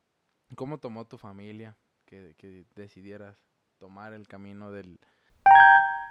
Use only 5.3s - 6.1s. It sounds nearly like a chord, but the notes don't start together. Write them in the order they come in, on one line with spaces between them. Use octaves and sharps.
G5 A#5 G#6 G6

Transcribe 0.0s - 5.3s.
¿Cómo tomó tu familia que, que decidieras tomar el camino del,